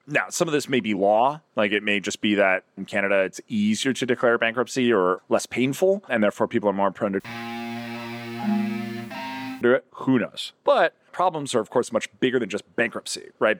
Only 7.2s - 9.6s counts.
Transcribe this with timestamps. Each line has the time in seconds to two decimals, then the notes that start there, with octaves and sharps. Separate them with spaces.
7.25 A#2
8.39 G#3 G#5
9.11 C4 E5 A#5